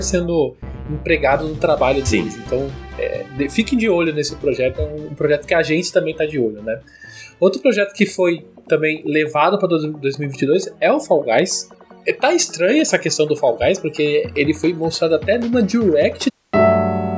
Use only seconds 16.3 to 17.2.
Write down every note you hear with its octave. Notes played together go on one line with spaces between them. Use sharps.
G2 F#3 A3 E5